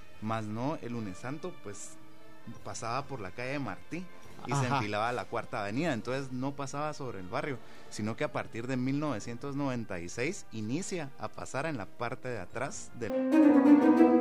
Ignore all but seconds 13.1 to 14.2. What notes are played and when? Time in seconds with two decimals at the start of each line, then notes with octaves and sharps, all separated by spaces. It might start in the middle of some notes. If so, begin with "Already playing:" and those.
Already playing: C4
13.32 C#4 D#4
13.40 C4 D4
13.49 B3
13.54 C#4
13.65 A#3 D4
13.81 B3 D#4
13.97 B3 E4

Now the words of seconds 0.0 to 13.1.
más no el lunes santo, pues pasaba por la calle de Martí y se enfilaba a la cuarta avenida, entonces no pasaba sobre el barrio, sino que a partir de 1996 inicia a pasar en la parte de atrás de